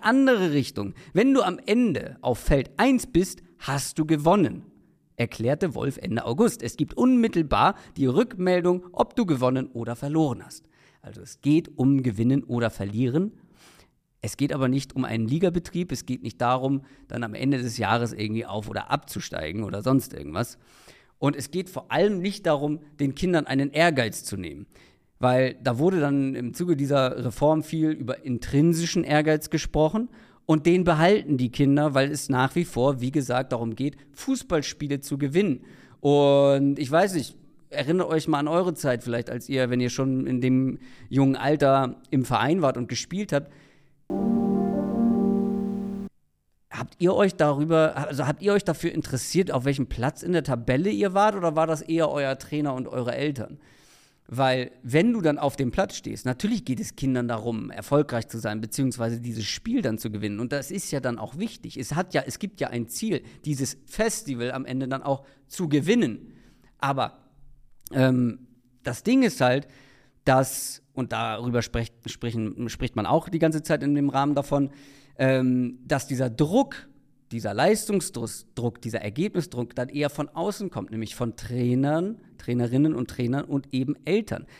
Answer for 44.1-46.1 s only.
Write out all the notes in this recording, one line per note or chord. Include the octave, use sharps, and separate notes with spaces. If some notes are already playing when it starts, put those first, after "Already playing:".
Already playing: G3 D4 F4
A#3
G3
F4
D4
A#3
G3